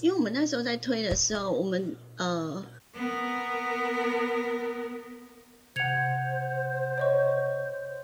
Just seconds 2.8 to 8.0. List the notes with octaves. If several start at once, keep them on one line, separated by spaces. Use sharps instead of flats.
B3 A#4
C3 C5 F#5 G#6 C#7 F7
C#5 D#5 C#6